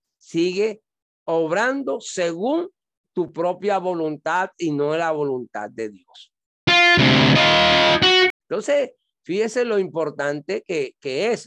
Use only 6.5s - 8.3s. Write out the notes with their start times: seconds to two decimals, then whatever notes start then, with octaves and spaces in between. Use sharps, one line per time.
6.68 F4
6.98 D2 C3
7.36 F4 D#5
8.03 F#4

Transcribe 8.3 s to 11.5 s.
Entonces, fíjese lo importante que, que es.